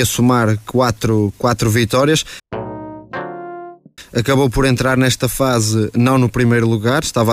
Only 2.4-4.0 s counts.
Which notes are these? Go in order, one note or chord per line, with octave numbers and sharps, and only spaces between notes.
B1 A2 D#4
D3 F#3 C4 F4